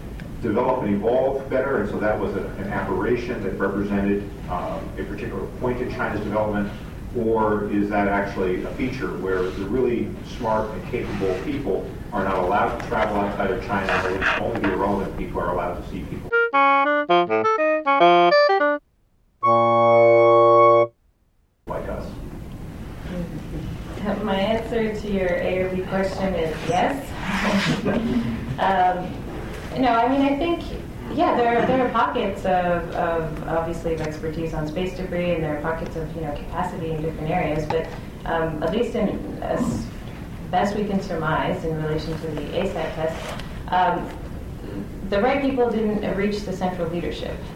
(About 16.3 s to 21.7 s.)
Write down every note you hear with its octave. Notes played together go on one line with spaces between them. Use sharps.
A#4
C#4
D4
F3
A2
A4
D#4
C#4
F3
D5
G4
D4
A#2 C#6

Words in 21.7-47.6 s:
like us? My answer to your A or B question is yes. um, no, I mean, I think, yeah, there are, there are pockets of, of obviously of expertise on space debris, and there are pockets of you know capacity in different areas. But um, at least in as best we can surmise in relation to the ASAT test, um, the right people didn't reach the central leadership,